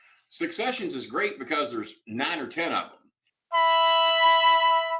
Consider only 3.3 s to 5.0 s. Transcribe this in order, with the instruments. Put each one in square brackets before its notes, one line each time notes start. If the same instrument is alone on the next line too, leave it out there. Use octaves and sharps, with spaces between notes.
[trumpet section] E5 B5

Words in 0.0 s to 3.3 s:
Successions is great because there's nine or ten of them.